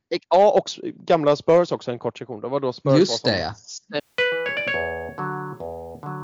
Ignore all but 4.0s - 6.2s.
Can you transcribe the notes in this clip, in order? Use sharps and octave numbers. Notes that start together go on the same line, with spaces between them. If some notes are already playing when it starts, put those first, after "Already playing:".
B4
E3
C#5
D5
C#5
E2
D3 F#3
E2
D3 F#3